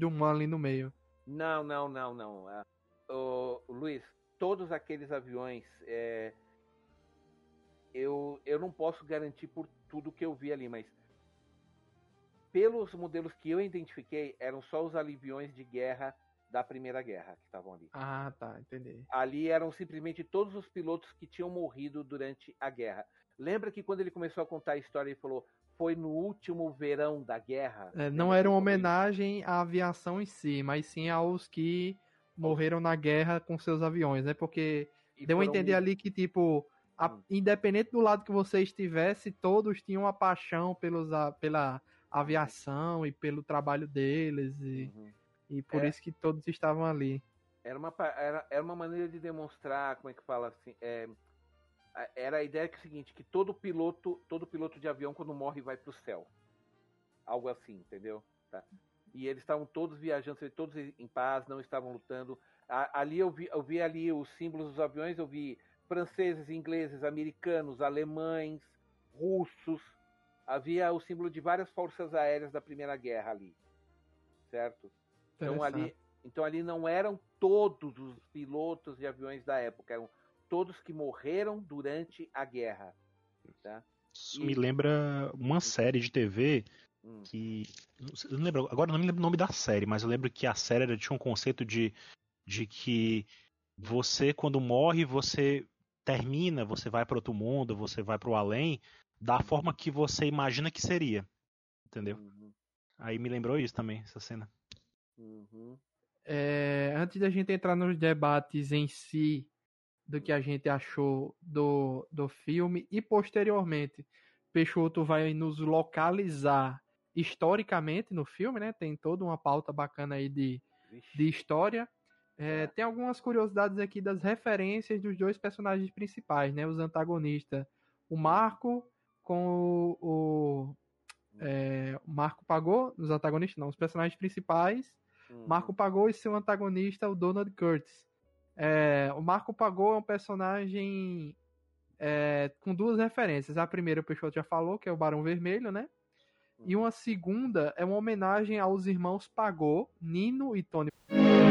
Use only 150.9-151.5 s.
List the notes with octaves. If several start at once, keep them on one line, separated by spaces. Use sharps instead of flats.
D#3 G#3 C4 C#5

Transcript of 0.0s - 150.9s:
Dumont ali no meio. Não, não, não, não. Ô, Luiz, todos aqueles aviões, é, eu, eu não posso garantir por tudo que eu vi ali, mas pelos modelos que eu identifiquei, eram só os aviões de guerra da Primeira Guerra que estavam ali. Ah, tá, entendi. Ali eram simplesmente todos os pilotos que tinham morrido durante a guerra. Lembra que quando ele começou a contar a história, ele falou: foi no último verão da guerra? É, não era uma homenagem à aviação em si, mas sim aos que morreram na guerra com seus aviões, né? Porque E deu a entender ali que, tipo, a- Hum. independente do lado que você estivesse, todos tinham uma paixão pelos, a- pela aviação e pelo trabalho deles, e, Uhum. E por É. isso que todos estavam ali. Era uma, era, era uma maneira de demonstrar, como é que fala assim, é, era a ideia que é o seguinte, que todo piloto, todo piloto de avião quando morre vai pro céu. Algo assim, entendeu? Tá. E eles estavam todos viajando, todos em paz, não estavam lutando. A- ali eu vi, eu vi ali os símbolos dos aviões, eu vi franceses, ingleses, americanos, alemães, russos. Havia o símbolo de várias forças aéreas da Primeira Guerra ali. Certo? Então ali, então ali não eram todos os pilotos de aviões da época, eram todos que morreram durante a guerra. Tá? Isso E- me lembra uma série de TV Hum. que. Eu não lembro, agora eu não me lembro o nome da série, mas eu lembro que a série era- tinha um conceito de, de que você, quando morre, você termina, você vai para outro mundo, você vai para o além, da forma que você imagina que seria. Entendeu? Uhum, Aí me lembrou isso também, essa cena. Uhum. É, antes da gente entrar nos debates em si, do que a gente achou do, do filme, e posteriormente, Peixoto vai nos localizar historicamente no filme, né? Tem toda uma pauta bacana aí de, Vixe. de história. É, É. Tem algumas curiosidades aqui das referências dos dois personagens principais, né? Os antagonistas. O Marco com o. o é, o Marco Pagou, os antagonistas não, os personagens principais. Uhum. Marco Pagou e seu antagonista, o Donald Curtis. É, o Marco Pagou é um personagem é, com duas referências. A primeira o Peixoto já falou, que é o Barão Vermelho, né? E uma segunda é uma homenagem aos irmãos Pagou, Nino e Tony